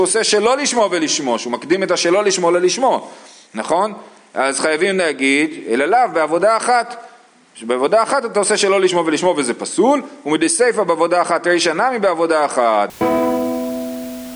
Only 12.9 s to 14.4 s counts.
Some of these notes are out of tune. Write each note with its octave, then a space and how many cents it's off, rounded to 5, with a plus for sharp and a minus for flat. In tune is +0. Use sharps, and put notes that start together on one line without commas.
B3 +25 E4 -5